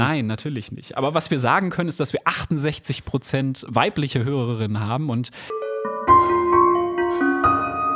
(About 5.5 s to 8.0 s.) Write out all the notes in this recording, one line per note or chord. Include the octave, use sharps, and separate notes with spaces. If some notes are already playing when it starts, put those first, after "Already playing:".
Already playing: A4
C#5
A3
F4 C6
F4
F4 C#6
F5
F4
C#4
F5 D#6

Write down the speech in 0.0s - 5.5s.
Nein, natürlich nicht. Aber was wir sagen können, ist, dass wir 68 Prozent weibliche Hörerinnen haben und